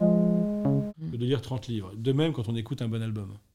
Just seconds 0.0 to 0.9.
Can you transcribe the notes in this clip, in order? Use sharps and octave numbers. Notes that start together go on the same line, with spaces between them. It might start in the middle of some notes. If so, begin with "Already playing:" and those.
Already playing: F3 G#3
C#3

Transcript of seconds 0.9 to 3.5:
que de lire 30 livres. De même, quand on écoute un bon album.